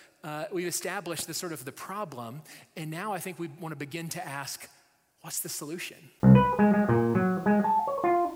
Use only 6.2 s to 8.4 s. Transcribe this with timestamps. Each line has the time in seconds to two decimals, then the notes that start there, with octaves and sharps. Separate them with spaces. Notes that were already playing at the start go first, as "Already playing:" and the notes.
6.23 C2
6.35 B4
6.59 G#3
6.74 G#3
6.89 A#2
7.15 F#3
7.46 G#3
7.64 A5
7.87 C#5
8.04 F4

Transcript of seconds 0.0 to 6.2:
uh, we've established the sort of the problem, and now I think we want to begin to ask, what's the solution?